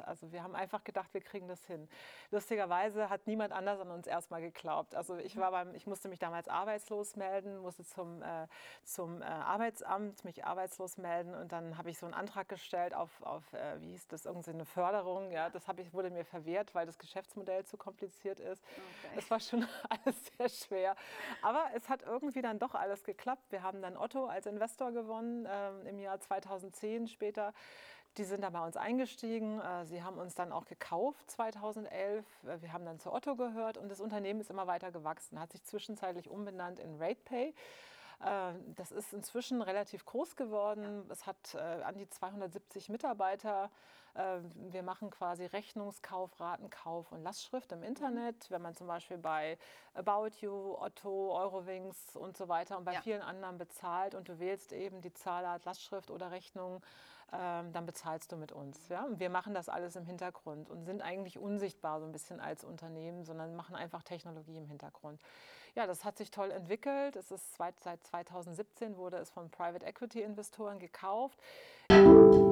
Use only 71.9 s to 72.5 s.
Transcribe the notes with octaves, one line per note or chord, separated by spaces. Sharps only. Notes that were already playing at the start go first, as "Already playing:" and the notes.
Already playing: G3
E4 A4